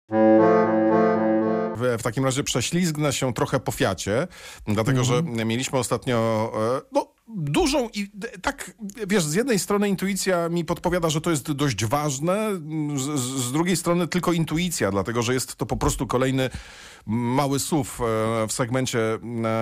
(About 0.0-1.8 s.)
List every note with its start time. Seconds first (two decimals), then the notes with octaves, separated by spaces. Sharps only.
0.11 A2
0.37 F3 A3
0.63 A2
0.89 F3 A3
1.14 A2
1.40 F3 A3